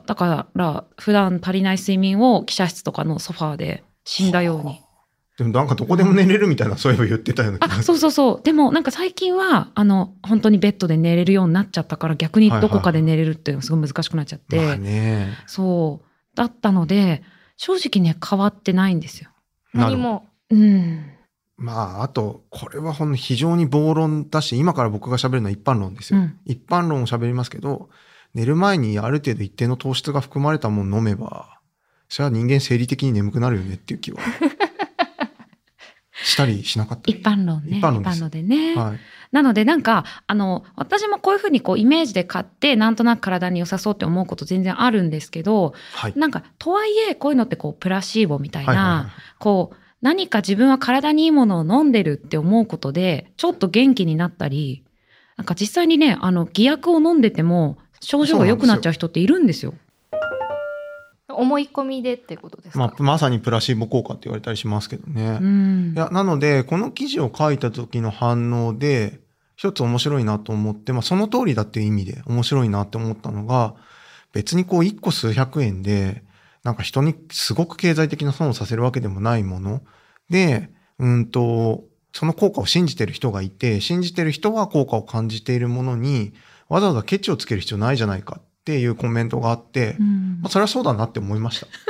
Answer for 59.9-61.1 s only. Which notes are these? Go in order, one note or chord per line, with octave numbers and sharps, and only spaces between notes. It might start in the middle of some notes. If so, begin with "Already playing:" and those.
D#5
F6
C5
A5
D5